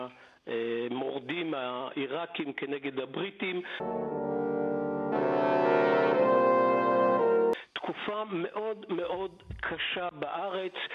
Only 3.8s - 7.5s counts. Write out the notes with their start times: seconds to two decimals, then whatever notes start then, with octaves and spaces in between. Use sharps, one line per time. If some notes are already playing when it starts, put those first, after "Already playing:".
Already playing: D#2 D#3 F#3 A3 A4
4.08 D#2 D3 G3 A#4
5.11 D2 C3 F#3 A3
5.63 A#4
6.15 C2 A#2 G3 C5
7.19 A2 F#3 A3 A#4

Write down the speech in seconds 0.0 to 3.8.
המורדים העיראקים כנגד הבריטים,